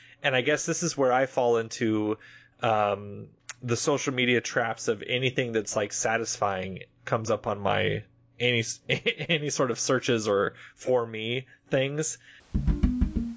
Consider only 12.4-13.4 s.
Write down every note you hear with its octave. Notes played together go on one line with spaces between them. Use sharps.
C#3
D4 F4
B3
D#4
A#3